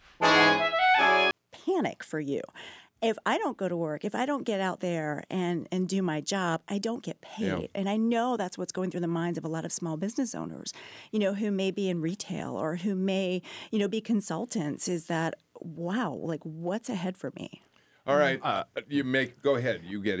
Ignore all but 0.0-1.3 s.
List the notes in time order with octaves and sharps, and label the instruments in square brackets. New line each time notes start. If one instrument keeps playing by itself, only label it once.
[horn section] G#2 E3 G#3 C#4 G#4 [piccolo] A5
[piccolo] F#5
G#5
E5
E5
F#5
A5
[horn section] F#3 C#4 E4 G#4 D5 [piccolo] G#5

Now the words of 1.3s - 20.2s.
panic for you. If I don't go to work, if I don't get out there and, and do my job, I don't get paid. Yeah. And I know that's what's going through the minds of a lot of small business owners, you know, who may be in retail or who may, you know, be consultants is that, wow, like what's ahead for me? All right, uh, uh, you make go ahead. You get